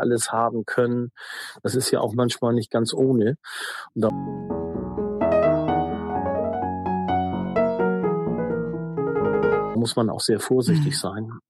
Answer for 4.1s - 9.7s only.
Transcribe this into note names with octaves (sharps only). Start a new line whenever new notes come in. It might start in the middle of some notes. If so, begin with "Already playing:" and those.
Already playing: F#1 C#3 G#5
G#3
E2
B1
G#3
E2 E5
D#5
D#3 E5
E2 F#5
G#3
F#5
F#2 G#5
C#5
A#3 D#5
E5
F#5
F#2 G#5
F#3 G#5
F#2 F#5
F#1
A#3 E5
F#3 A#4
E3 G#4
A#1
B4
E3 A#4
E3
C#3 G#4
A#4
G#4
G#1 A#4
G#4
G#3 A#4
G#4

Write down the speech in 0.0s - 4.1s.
alles haben können. Das ist ja auch manchmal nicht ganz ohne. Und da